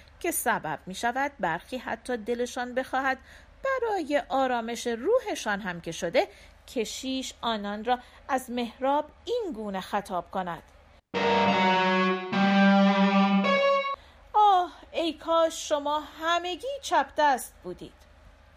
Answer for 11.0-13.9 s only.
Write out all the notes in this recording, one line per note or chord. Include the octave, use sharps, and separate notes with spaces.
G2 A#4
F#4 A#5
G3
C#5